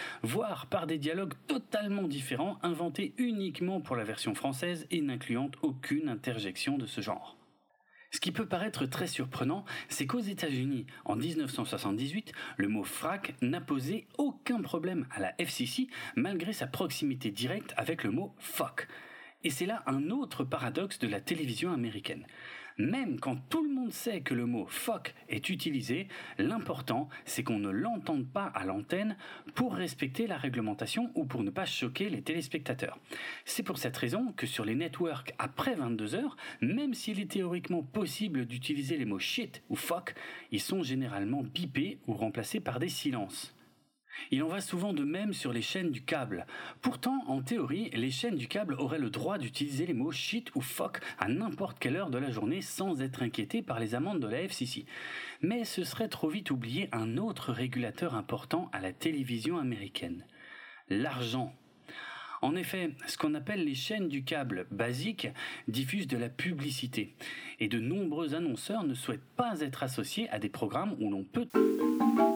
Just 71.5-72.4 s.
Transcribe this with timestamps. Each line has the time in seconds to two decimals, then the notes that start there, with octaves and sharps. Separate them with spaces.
71.54 A3 C4 D#4 F#4 G4 A4
71.79 B3 D#4 A#4
72.00 A3 A#3 D4
72.17 E4 G4 E5 G#5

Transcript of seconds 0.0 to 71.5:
voire par des dialogues totalement différents inventés uniquement pour la version française et n'incluant aucune interjection de ce genre. Ce qui peut paraître très surprenant, c'est qu'aux États-Unis, en 1978, le mot frac n'a posé aucun problème à la FCC malgré sa proximité directe avec le mot fuck. Et c'est là un autre paradoxe de la télévision américaine. Même quand tout le monde sait que le mot fuck est utilisé, l'important c'est qu'on ne l'entende pas à l'antenne pour respecter la réglementation ou pour ne pas choquer les téléspectateurs. C'est pour cette raison que sur les networks après 22 heures, même s'il est théoriquement possible d'utiliser les mots shit ou fuck, ils sont généralement bipés ou remplacés par des silences. Il en va souvent de même sur les chaînes du câble. Pourtant, en théorie, les chaînes du câble auraient le droit d'utiliser les mots shit ou fuck à n'importe quelle heure de la journée sans être inquiétées par les amendes de la FCC. Mais ce serait trop vite oublier un autre régulateur important à la télévision américaine. L'argent. En effet, ce qu'on appelle les chaînes du câble basiques diffusent de la publicité, et de nombreux annonceurs ne souhaitent pas être associés à des programmes où l'on peut